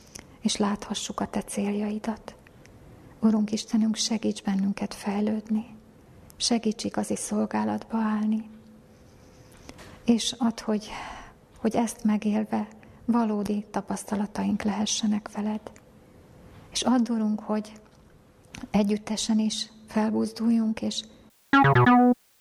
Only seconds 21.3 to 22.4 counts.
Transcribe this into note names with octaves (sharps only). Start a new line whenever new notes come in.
C#4
C#3
B2
B3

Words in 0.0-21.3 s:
és láthassuk a te céljaidat. Urunk Istenünk, segíts bennünket fejlődni, segíts igazi szolgálatba állni, és add, hogy, hogy ezt megélve valódi tapasztalataink lehessenek veled. És add, Urunk, hogy együttesen is felbuzduljunk, és